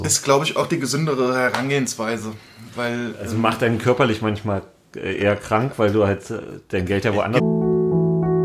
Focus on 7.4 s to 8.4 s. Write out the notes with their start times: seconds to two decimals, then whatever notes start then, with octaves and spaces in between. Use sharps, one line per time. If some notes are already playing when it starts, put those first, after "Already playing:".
Already playing: E3 A3 F#4
7.61 F#4
7.91 E3
8.23 F#4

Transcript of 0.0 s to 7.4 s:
Ist, glaube ich, auch die gesündere Herangehensweise. Weil. Also macht einen körperlich manchmal eher krank, weil du halt äh, dein Geld ja woanders